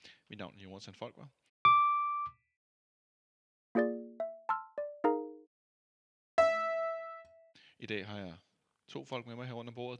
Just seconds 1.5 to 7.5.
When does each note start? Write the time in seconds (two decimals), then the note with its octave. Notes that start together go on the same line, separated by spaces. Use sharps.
1.65 D6
3.75 A#3 F4 G#4 D5 A6
4.20 E5
4.49 A5 C6 E6 F6
4.78 D5
5.04 D#4 G#4 A#4 F5 A#5
6.38 E5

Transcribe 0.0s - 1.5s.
Mit navn er Jonathan Folker.